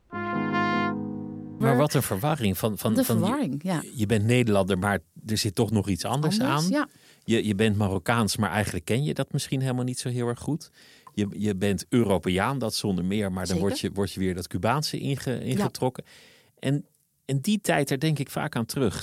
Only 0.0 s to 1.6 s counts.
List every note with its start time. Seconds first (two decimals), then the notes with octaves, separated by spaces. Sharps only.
0.13 G#2 F4
0.33 D#3 G#3 B3
0.52 G#2 F4
0.73 D#3 G#3 B3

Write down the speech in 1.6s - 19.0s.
Maar, maar wat een verwarring. Van, van, de van verwarring, je, ja. je bent Nederlander, maar er zit toch nog iets anders, Anders, aan. ja. Je, je bent Marokkaans, maar eigenlijk ken je dat misschien helemaal niet zo heel erg goed. Je, je bent Europeaan, dat zonder meer, maar dan Zeker. word je, word je weer dat Cubaanse inge, ingetrokken. En, en die tijd, daar denk ik vaak aan terug.